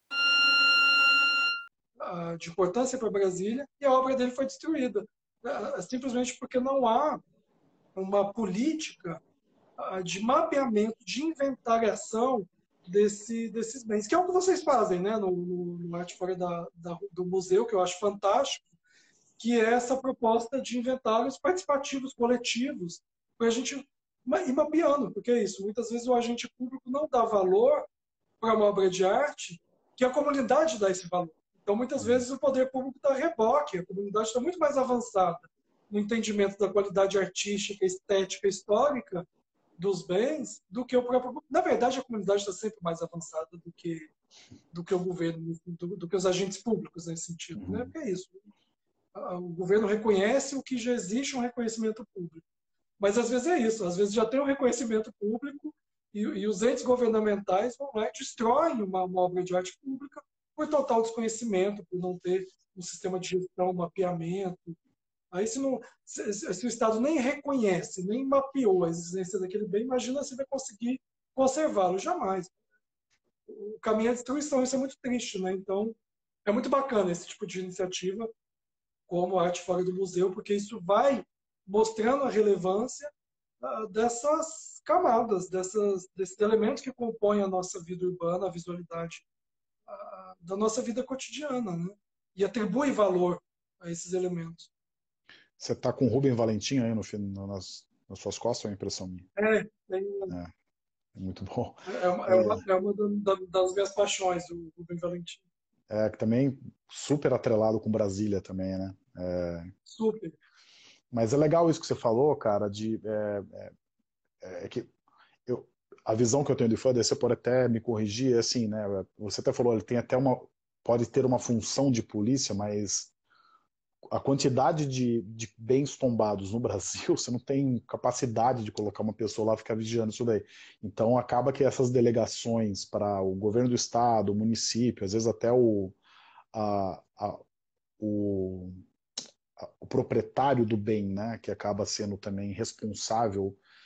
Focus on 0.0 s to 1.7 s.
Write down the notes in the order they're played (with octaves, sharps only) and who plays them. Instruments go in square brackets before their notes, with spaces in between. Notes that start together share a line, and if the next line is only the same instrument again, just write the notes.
[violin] F6